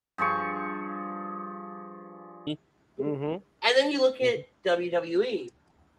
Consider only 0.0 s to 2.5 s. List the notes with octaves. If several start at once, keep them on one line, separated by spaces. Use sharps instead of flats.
G2 F3 G#4 C#6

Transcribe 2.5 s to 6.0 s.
Mhm. Mm-hmm. And then you look at WWE,